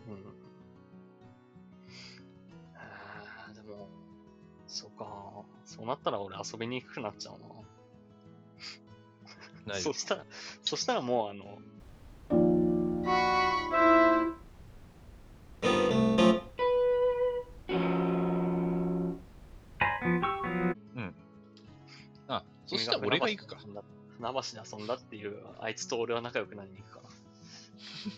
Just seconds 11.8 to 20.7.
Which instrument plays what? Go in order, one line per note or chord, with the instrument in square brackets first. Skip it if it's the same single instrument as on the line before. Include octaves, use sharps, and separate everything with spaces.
[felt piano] D#2 F3 D5
[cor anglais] F#4 [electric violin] B5 C#6
[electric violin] E4 [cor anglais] C5 [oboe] E5
[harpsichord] G2 D3 D#3 B3 C4 F4
C2 A3
F3 F#3 A3 C4 C#4 F4
[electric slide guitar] B4
F3 C#4 F#4
[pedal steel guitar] C5 D5 G#5 A#5 B5
F3 B3
G4 C#6 E6
F3 F#3 B3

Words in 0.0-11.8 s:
うん。あーでも、そうか。そうなったら俺遊びに行くくなっちゃうな。ないそしたら、そしたらもうあの、